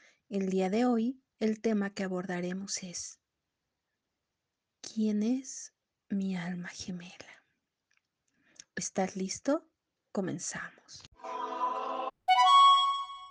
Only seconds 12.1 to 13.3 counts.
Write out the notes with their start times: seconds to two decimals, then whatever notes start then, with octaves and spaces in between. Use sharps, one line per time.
12.28 F#5
12.37 B5
12.45 C#6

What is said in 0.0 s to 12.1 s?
El día de hoy, el tema que abordaremos es ¿Quién es mi alma gemela? ¿Estás listo? Comenzamos.